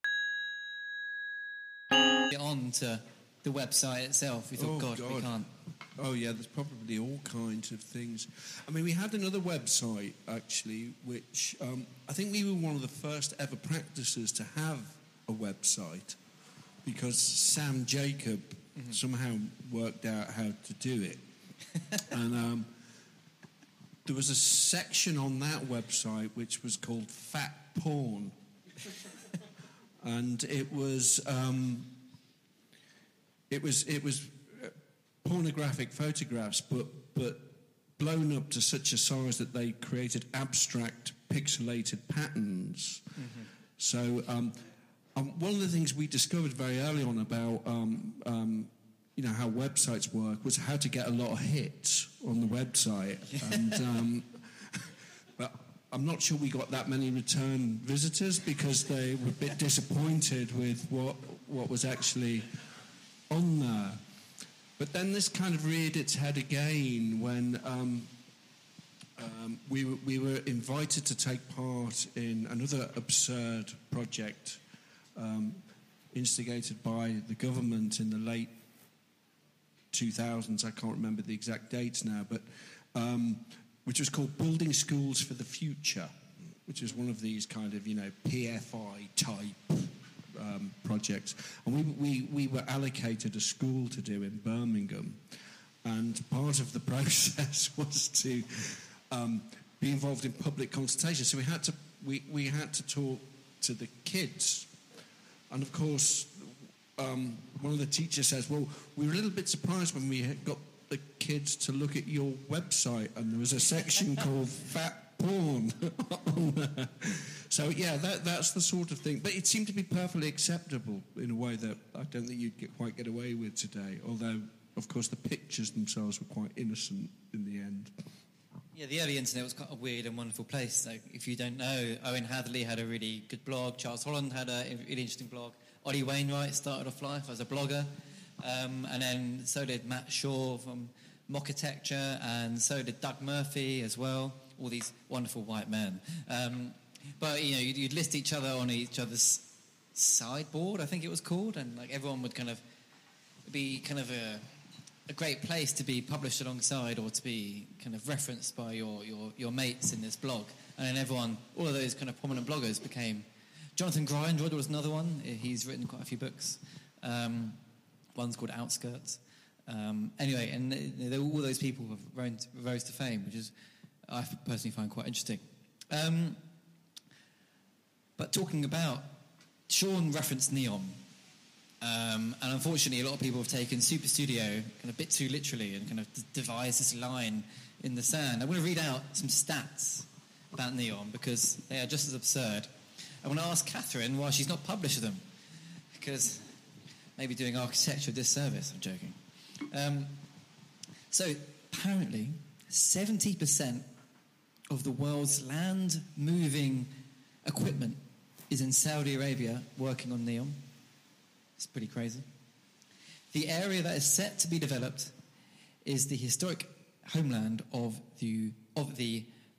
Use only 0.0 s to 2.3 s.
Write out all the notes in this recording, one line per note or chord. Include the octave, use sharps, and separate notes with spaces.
G#6
C4 C#4 G#4 G#6 F7 F#7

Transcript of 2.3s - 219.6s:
it on to the website itself? You thought, oh, God, God, we can't. Oh yeah, there's probably all kinds of things. I mean, we had another website actually, which um, I think we were one of the first ever practices to have a website because Sam Jacob mm-hmm. somehow worked out how to do it. and um, there was a section on that website which was called Fat Porn. and it was um, it was it was uh, pornographic photographs, but but blown up to such a size that they created abstract pixelated patterns. Mm-hmm. So um, um, one of the things we discovered very early on about um, um, you know how websites work was how to get a lot of hits on the website, and um, but I'm not sure we got that many return visitors because they were a bit disappointed with what what was actually on there. But then this kind of reared its head again when um, um, we, we were invited to take part in another absurd project um, instigated by the government in the late 2000s. I can't remember the exact dates now, but um, which was called Building Schools for the Future, which is one of these kind of you know PFI type um, projects. And we, we, we were allocated a school to do in Birmingham, and part of the process was to um, be involved in public consultation. So we had to we, we had to talk to the kids and of course, um, one of the teachers says, Well, we were a little bit surprised when we got the kids to look at your website, and there was a section called Fat Porn. So, yeah, that, that's the sort of thing. But it seemed to be perfectly acceptable in a way that I don't think you'd get, quite get away with today, although, of course, the pictures themselves were quite innocent in the end. Yeah, the early internet was quite a weird and wonderful place. So if you don't know, Owen Hatherley had a really good blog. Charles Holland had a really interesting blog. Ollie Wainwright started off life as a blogger. Um, and then so did Matt Shaw from Mocketecture, and so did Doug Murphy as well. All these wonderful white men. Um, but, you know, you'd, you'd list each other on each other's sideboard, I think it was called, and like everyone would kind of be kind of a a great place to be published alongside or to be kind of referenced by your, your, your mates in this blog. And then everyone, all of those kind of prominent bloggers became. Jonathan Grindrod was another one. He's written quite a few books. Um, one's called Outskirts. Um, anyway, and all those people have rose, to fame, which is I personally find quite interesting. Um, but talking about, Sean referenced Neom, um, and unfortunately, a lot of people have taken Super Studio kind of a bit too literally and kind of devised this line in the sand. I want to read out some stats about Neom because they are just as absurd. I want to ask Catherine why she's not published them because maybe doing architecture a disservice. I'm joking. Um, so apparently, 70% of the world's land moving equipment is in Saudi Arabia working on Neom. It's pretty crazy. The area that is set to be developed is the historic homeland of the of the